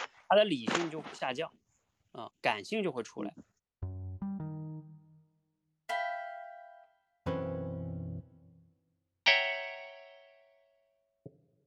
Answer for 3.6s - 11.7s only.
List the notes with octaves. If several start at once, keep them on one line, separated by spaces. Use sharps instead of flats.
F#2
G3
D#3
E5 F5 G5 B5
B1 F#2 E3 C4 C#4 B4
C#5 E5 F#5 G5 A#5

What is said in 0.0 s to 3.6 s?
他的理性就会下降，啊、感性就会出来。